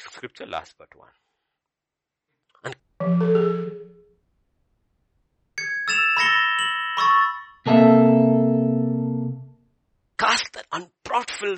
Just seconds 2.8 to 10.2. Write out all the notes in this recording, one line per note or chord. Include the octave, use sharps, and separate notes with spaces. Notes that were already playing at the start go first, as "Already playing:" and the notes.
F3
A4
G#4
G#6 C#7
E6 A6 E7 F7
B5 E6 A6 A#6 C#7 G7
F#7
B5 C#6 E6 A6
C3 A#3 A4 D#5 E5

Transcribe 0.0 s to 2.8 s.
scripture, last but one and